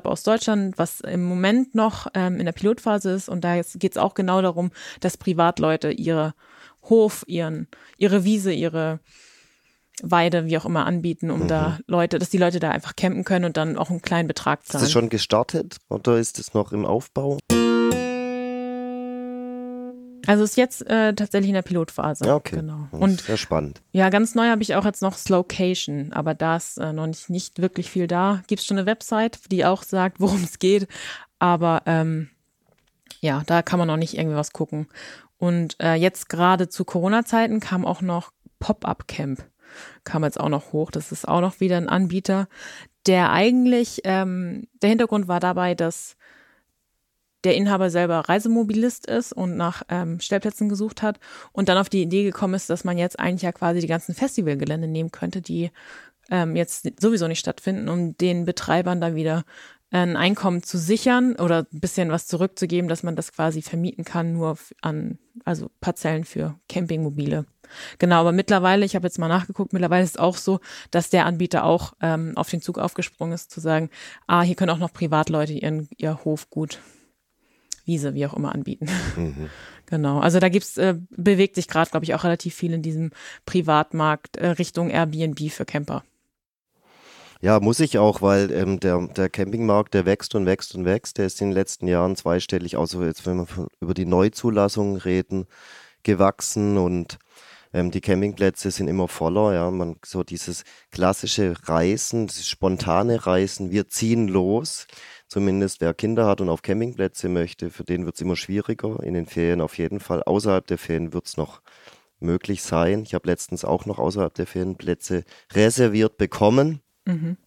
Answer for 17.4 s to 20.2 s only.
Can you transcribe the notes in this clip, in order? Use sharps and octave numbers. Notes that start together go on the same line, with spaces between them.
A#3 F4 A#4
B3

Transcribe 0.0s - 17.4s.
aus Deutschland, was im Moment noch ähm, in der Pilotphase ist. Und da geht es auch genau darum, dass Privatleute ihre Hof, ihren, ihre Wiese, ihre Weide, wie auch immer, anbieten, um da Leute, dass die Leute da einfach campen können und dann auch einen kleinen Betrag Ist zahlen. das schon gestartet oder ist es noch im Aufbau?